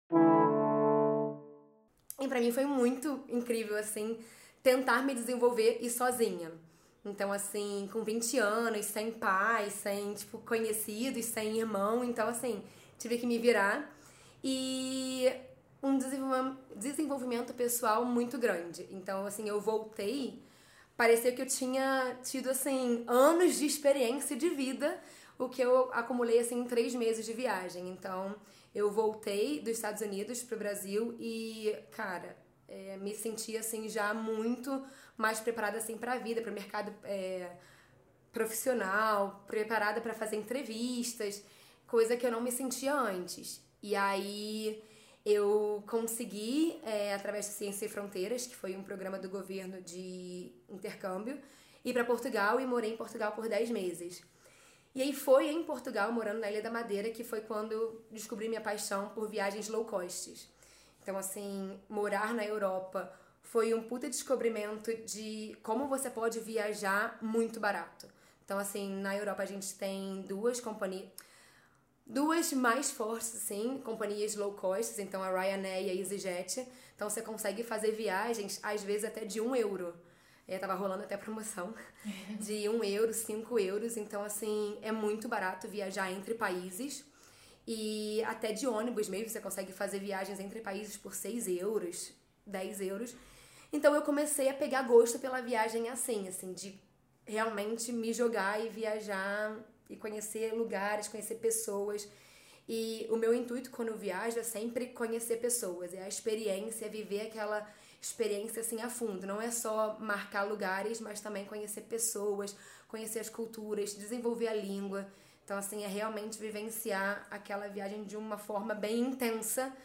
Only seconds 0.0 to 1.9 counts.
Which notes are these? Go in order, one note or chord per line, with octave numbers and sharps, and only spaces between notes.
D3 E3 A3 E4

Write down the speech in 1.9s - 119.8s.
E para mim foi muito incrível, assim, tentar me desenvolver e sozinha. Então, assim, com 20 anos, sem pai, sem, tipo, conhecidos, sem irmão. Então, assim, tive que me virar. E um desenvolvimento pessoal muito grande. Então, assim, eu voltei, parecia que eu tinha tido, assim, anos de experiência de vida, o que eu acumulei, assim, em três meses de viagem. Então, eu voltei dos Estados Unidos pro Brasil e, cara, é, me sentia assim já muito mais preparada assim para a vida, para o mercado é, profissional, preparada para fazer entrevistas, coisa que eu não me sentia antes. E aí eu consegui, é, através do Ciência e Fronteiras, que foi um programa do governo de intercâmbio, ir para Portugal e morei em Portugal por 10 meses. E aí foi em Portugal, morando na Ilha da Madeira, que foi quando descobri minha paixão por viagens low cost. Então, assim, morar na Europa foi um puta descobrimento de como você pode viajar muito barato. Então, assim, na Europa a gente tem duas companhias, duas mais fortes, assim, companhias low cost, então a Ryanair e a EasyJet. Então, você consegue fazer viagens, às vezes, até de um euro. É, tava rolando até promoção de um euro, cinco euros. Então, assim, é muito barato viajar entre países. E até de ônibus mesmo, você consegue fazer viagens entre países por 6 euros, 10 euros. Então eu comecei a pegar gosto pela viagem assim, assim, de realmente me jogar e viajar e conhecer lugares, conhecer pessoas. E o meu intuito quando eu viajo é sempre conhecer pessoas, é a experiência, é viver aquela experiência assim a fundo. Não é só marcar lugares, mas também conhecer pessoas, conhecer as culturas, desenvolver a língua. Então, assim, é realmente vivenciar aquela viagem de uma forma bem intensa.